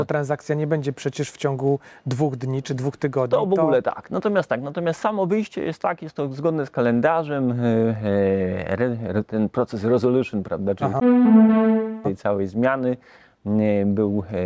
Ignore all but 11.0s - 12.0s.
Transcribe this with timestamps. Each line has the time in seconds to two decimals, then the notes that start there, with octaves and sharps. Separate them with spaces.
11.01 B3
11.25 A3
11.49 A3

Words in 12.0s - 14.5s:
tej całej zmiany był